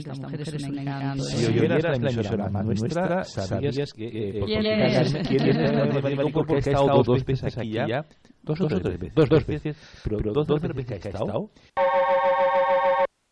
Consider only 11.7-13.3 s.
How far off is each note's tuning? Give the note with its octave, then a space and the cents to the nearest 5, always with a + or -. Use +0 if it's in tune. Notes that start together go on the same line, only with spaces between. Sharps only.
C#5 -20 G5 +0 A#5 -35